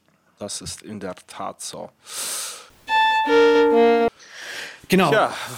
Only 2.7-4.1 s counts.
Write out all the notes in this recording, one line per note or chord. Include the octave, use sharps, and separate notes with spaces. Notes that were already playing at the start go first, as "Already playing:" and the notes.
A5
D4 A#4
A#3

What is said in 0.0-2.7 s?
das ist in der Tat so.